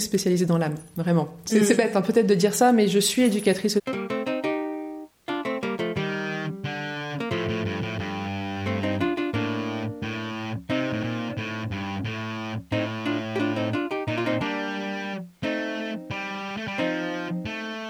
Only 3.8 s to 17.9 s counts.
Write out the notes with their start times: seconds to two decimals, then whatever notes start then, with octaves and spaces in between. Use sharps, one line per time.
3.87 C4
3.93 G3 A#3
4.10 A3 C4
4.26 C4 D#4
4.44 D#4 G4
5.28 D4 F4
5.45 A3 C4
5.63 G3 A#3
5.79 F3 A3
5.97 D#3 G3
6.64 D3
7.20 A#3
7.31 A2 F3 A3
7.49 A2
7.65 G2
7.82 A2
7.99 G2
8.66 A3 C4
8.83 C4 D#4
9.01 D4 F4
9.17 D4 F4
9.34 A2 A#3 D4
10.02 A2
10.70 C3 C4 D#4
10.93 A2
11.03 A#2
11.37 A2
11.71 G2
12.04 A2
12.72 A2 C4 D#4
13.06 D4 F4
13.36 G4
13.40 D4 F4
13.56 C4 D#4
13.73 D4 F4
13.91 D#4 G4
14.08 A#2 D#4
14.18 F4
14.26 C4 D#4
14.41 G3 A#3 D4
15.43 A3 C4 D#4
16.11 G3
16.57 A3
16.67 G3
16.78 F3 C4 D#4
17.46 A3